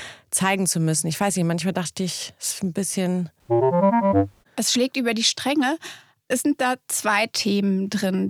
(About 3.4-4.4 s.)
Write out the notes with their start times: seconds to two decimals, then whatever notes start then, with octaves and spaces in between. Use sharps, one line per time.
3.50 A#2
3.61 C3
3.71 F3
3.81 G3
3.91 A#3
4.02 G3
4.13 G2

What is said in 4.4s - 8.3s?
Es schlägt über die Stränge. Es sind da zwei Themen drin.